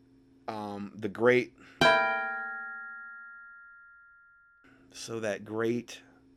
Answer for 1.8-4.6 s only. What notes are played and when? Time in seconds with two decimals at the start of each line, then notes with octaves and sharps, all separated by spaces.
1.81 A3 A#3 E4 G5 F6 G#6 A#6